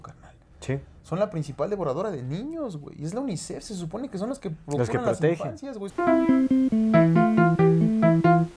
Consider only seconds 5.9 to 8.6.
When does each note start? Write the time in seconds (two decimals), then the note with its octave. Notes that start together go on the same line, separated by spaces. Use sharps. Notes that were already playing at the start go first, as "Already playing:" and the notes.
5.98 F4
6.07 C4 E4
6.29 C4
6.51 C4
6.72 A3
6.94 E3 E4
7.15 A3 F4
7.37 E3 F4
7.59 E3 G4
7.81 A3
8.02 E3 E4
8.24 E3 F4